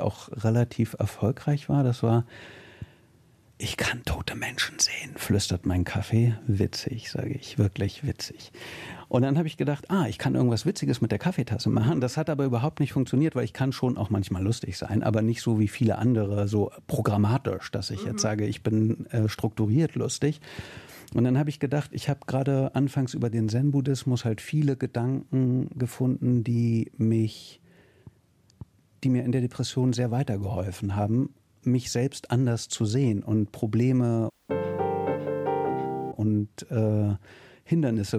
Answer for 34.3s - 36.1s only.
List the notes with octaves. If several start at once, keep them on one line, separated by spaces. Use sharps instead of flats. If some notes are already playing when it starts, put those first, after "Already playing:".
G2 D3 F3 A4 C5
G4 A#4
D3 A3 D4 A4 C5
A4 C5
G4 A#4
C3 E3 G3 G4 A#4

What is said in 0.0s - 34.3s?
auch relativ erfolgreich war. Das war, ich kann tote Menschen sehen, flüstert mein Kaffee. Witzig, sage ich, wirklich witzig. Und dann habe ich gedacht, ah, ich kann irgendwas Witziges mit der Kaffeetasse machen. Das hat aber überhaupt nicht funktioniert, weil ich kann schon auch manchmal lustig sein, aber nicht so wie viele andere, so programmatisch, dass ich mhm. jetzt sage, ich bin äh, strukturiert lustig. Und dann habe ich gedacht, ich habe gerade anfangs über den Zen-Buddhismus halt viele Gedanken gefunden, die mich, die mir in der Depression sehr weitergeholfen haben, mich selbst anders zu sehen und Probleme